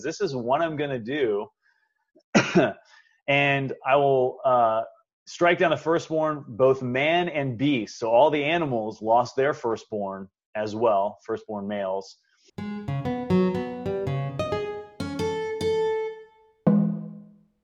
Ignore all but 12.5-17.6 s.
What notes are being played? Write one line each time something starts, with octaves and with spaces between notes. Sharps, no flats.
G#3
C#3
B3
F#3
B3
G3
C#3
D#5
G#4
C#4
A4
A4
E3 G#3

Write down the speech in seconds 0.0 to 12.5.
this is what I'm going to do. and I will uh, strike down the firstborn, both man and beast. So all the animals lost their firstborn as well, firstborn males.